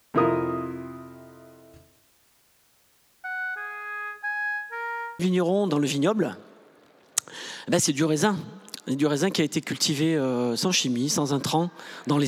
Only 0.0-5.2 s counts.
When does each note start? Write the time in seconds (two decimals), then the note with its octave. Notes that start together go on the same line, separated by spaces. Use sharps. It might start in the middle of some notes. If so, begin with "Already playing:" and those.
0.14 F2 C3 E4 F4 A#4 D#6
3.24 F#5
3.57 G#4
4.23 G#5
4.72 A#4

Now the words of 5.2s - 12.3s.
vignerons dans le vignoble, eh ben, c'est du raisin. Du raisin qui a été cultivé sans chimie, sans intrants dans les